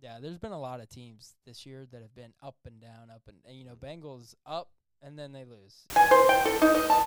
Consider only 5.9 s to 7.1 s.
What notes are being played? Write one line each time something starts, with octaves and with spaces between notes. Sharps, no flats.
G#5
C5
G5
A4
D#4
D#5
A5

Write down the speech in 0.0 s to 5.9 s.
Yeah, there's been a lot of teams this year that have been up and down, up and, and you know, Bengals up and then they lose.